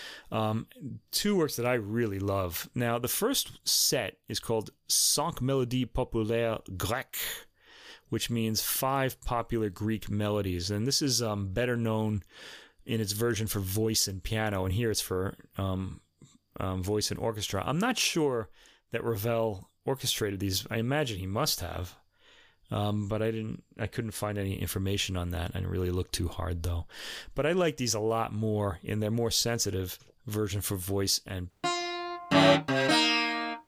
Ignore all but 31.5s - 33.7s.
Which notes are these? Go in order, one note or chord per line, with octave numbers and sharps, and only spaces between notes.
F4
F#2 A2 D#3
C3
A#3 D#4